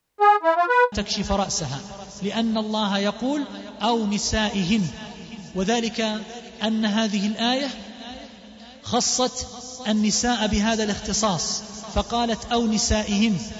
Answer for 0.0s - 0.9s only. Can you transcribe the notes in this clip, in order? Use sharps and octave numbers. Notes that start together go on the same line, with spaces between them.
G#4
E4
F4
B4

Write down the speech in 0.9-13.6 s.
تكشف رأسها لأن الله يقول أو نسائهن. وذلك أن هذه الآية خصت النساء بهذا الاختصاص فقالت أو نسائهن.